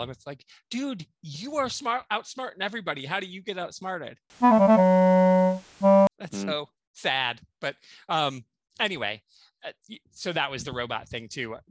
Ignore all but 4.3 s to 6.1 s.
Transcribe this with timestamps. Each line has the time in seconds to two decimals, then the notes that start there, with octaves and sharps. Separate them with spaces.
4.42 B3
4.51 A3
4.59 G3
4.67 A3
4.77 F#3
5.83 G3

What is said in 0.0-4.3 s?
And it's like, dude, you are smart, outsmarting everybody. How do you get outsmarted?